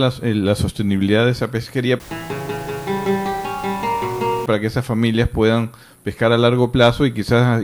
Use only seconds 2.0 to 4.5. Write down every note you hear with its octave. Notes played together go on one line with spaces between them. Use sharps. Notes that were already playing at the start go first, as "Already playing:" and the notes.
E3
C#3
C#3
C#3
G3
G3
G4
C#4
G3
A#3
B2
A#3